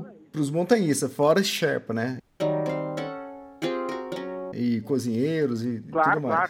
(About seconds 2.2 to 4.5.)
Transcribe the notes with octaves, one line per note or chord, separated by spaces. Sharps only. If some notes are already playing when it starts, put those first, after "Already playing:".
D#3 F#3 G3
C4 F5
C#4 A4 F#5
C4 F4 G4 G#4
F#4 A#4
F#3 C#4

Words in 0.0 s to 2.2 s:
para os montanhistas, fora Sherpa, né?